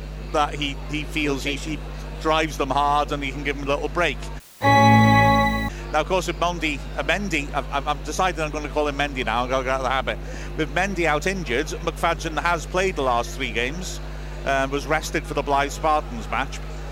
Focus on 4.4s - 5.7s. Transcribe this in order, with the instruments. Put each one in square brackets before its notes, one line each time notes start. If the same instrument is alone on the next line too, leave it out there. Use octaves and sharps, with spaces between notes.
[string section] A1 B6 [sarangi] C#4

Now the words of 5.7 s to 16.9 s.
Now, of course, with Mendy, uh, Mendy I've, I've, decided I'm going to call him Mendy now. I'm going to get out of the habit. With Mendy out injured, McFadzean has played the last three games, uh, was rested for the Blyth Spartans match,